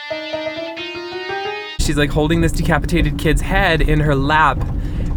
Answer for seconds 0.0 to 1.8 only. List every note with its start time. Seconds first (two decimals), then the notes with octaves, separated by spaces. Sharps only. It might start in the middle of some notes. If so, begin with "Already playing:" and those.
Already playing: D4
0.10 D#4
0.33 D#4
0.46 D#4
0.56 E4
0.78 D#4 F4
0.95 F4
1.12 F#4
1.29 G4
1.45 G#4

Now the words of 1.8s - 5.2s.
She's like holding this decapitated kid's head in her lap,